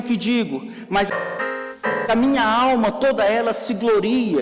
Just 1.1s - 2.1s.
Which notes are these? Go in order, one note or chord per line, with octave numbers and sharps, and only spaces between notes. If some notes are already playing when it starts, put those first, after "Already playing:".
A#1 D#2 F4 F#4 D5
C4 G#4 A#4 E5
D#2 G#2 D3 E3 G4 G#4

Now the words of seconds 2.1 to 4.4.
a minha alma, toda ela se gloria.